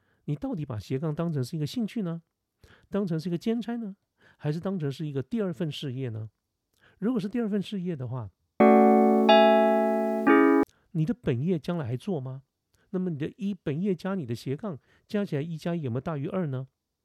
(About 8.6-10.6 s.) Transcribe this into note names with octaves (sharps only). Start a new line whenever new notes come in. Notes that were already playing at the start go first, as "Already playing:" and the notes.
Already playing: A3 C#4 F#4 A4 D5 F#5
E5 G#5
C#4 E4 G#4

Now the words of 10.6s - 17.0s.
你的本业将来还做吗？那么你的一本页加你的斜杠加起来一加一有没有大于二呢？